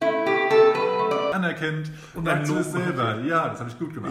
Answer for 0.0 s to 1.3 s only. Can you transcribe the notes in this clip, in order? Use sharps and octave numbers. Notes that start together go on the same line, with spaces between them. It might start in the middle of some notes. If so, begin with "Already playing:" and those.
A3 E4
B2 G4
B2 A4
F#3 B4
A3
D5